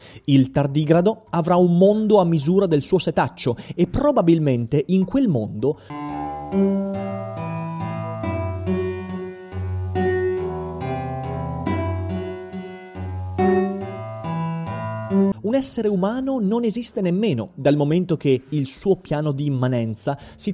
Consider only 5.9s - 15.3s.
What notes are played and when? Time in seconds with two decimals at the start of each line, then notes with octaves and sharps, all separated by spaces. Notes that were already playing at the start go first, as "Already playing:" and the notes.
Already playing: D3
6.08 D2
6.52 G3
6.94 A2
7.37 E3
7.80 A2
8.23 F#2 E4
8.67 F#3
9.09 F#3
9.52 F#2
9.95 F#3 F#4
10.37 E2
10.81 C3
11.23 E2
11.66 F#2 E4
12.09 F#3
12.52 F#3
12.95 F#2
13.38 G3 F#4
13.81 A2
14.24 E3
14.66 A2
15.10 G3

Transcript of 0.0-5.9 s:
Il tardigrado avrà un mondo a misura del suo setaccio e probabilmente in quel mondo